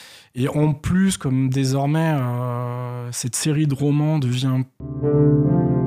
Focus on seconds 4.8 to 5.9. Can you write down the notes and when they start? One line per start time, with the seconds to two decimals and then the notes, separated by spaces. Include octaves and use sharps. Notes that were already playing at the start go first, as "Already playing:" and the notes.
Already playing: D2 C3
5.02 D3
5.45 F3